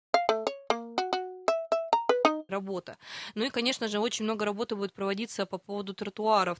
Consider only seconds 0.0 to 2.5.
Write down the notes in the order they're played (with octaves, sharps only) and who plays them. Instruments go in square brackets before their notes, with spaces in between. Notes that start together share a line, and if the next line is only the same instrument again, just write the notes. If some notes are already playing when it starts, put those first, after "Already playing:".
[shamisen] F5
A3
C#5
A#3
F#4
F#4
E5
E5
A#5
B4
D#4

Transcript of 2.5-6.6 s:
работа. Ну и, конечно же, очень много работы будет проводиться по поводу тротуаров,